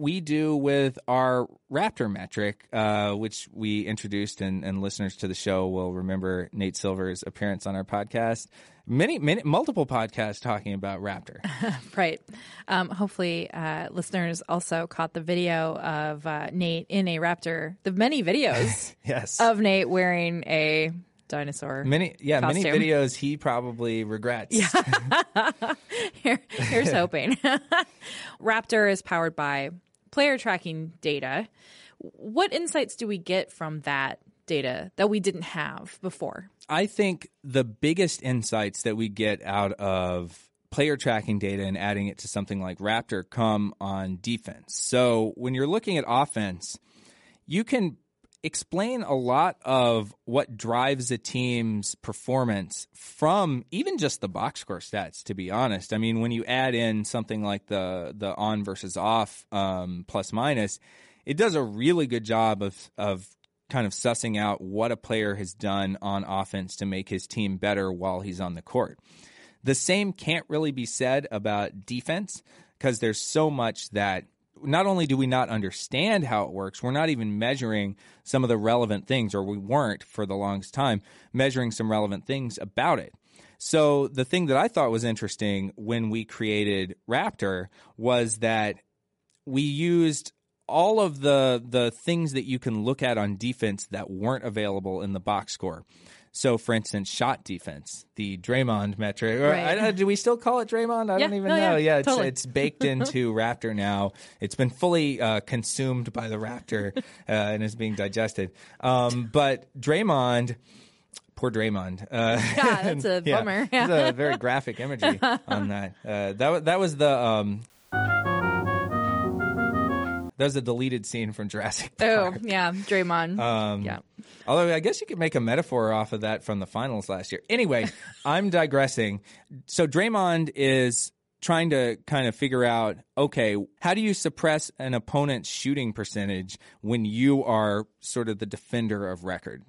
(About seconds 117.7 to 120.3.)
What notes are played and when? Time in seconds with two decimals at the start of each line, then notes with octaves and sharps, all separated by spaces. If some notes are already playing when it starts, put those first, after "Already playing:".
117.92 G#1 F#5
118.08 G#1 F5
118.25 F3 C#5
118.42 F#2 A#4
118.58 G#1
118.66 C#5
118.75 G#1
118.91 A#3 D#5
119.07 F2
119.24 F#3
119.40 C3 F5
119.57 A#3 F5
119.73 F2 D#5
119.89 F3 C#5
120.06 F5